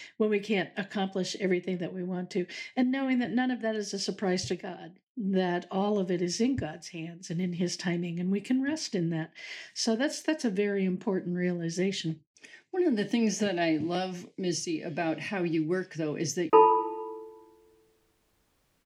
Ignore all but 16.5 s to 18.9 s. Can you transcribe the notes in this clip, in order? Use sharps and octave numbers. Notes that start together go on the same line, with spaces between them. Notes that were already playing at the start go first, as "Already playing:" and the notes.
E4 F4 A4 A5 B5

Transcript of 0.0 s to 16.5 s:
when we can't accomplish everything that we want to. And knowing that none of that is a surprise to God, that all of it is in God's hands and in his timing and we can rest in that. So that's that's a very important realization. One of the things that I love, Missy, about how you work, though, is that